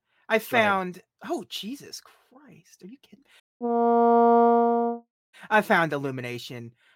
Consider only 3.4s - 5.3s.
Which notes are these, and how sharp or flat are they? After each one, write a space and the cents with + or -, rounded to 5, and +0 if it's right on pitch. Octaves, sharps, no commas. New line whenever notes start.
A#3 +10